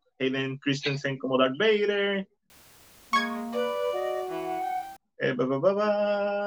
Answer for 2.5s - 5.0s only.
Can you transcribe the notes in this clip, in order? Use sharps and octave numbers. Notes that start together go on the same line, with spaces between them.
G#3 A#3 C#6 G#6
B4 D5
F#4 D#5
E3 F#5
G5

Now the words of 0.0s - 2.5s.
Hayden Christensen como Darth Vader,